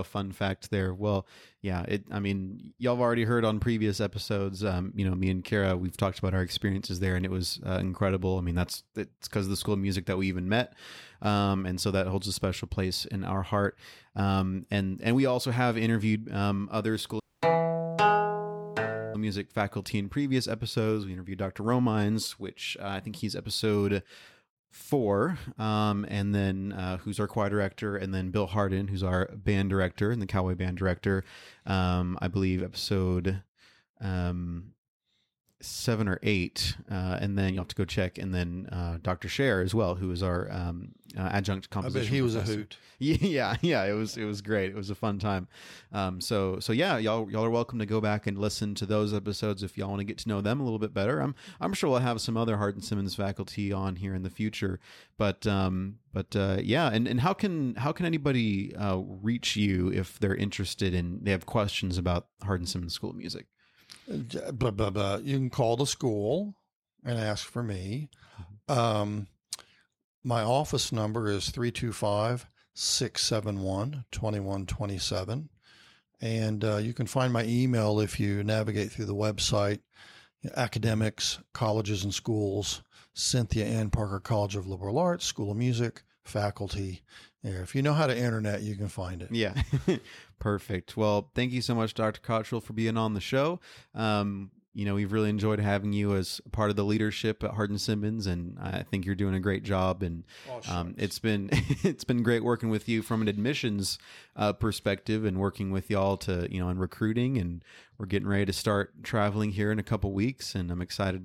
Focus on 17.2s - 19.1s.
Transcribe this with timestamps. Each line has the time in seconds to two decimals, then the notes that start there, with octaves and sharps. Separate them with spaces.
17.43 E3
17.99 G#3
18.77 A2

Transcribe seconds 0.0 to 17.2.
fun fact there. Well, yeah, it. I mean, y'all have already heard on previous episodes. Um, you know, me and Kara, we've talked about our experiences there, and it was uh, incredible. I mean, that's it's because of the school of music that we even met, um, and so that holds a special place in our heart. Um, and and we also have interviewed um, other school